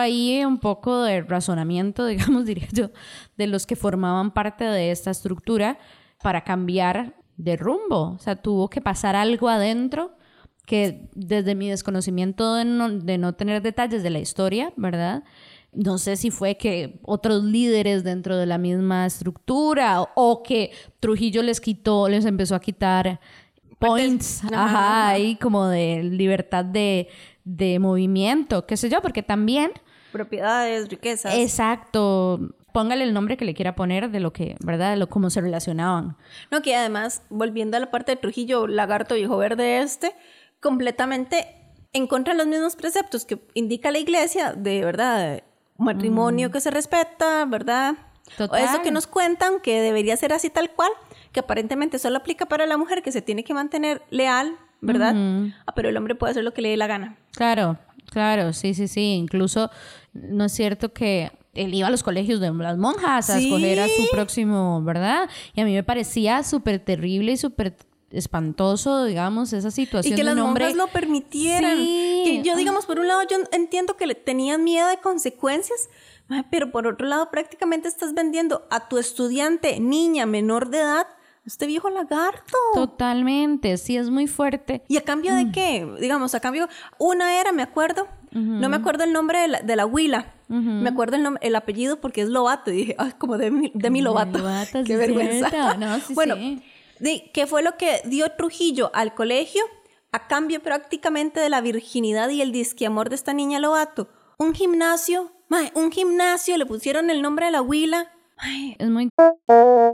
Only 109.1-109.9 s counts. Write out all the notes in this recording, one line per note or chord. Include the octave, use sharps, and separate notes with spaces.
E4
A#3
B3
A#3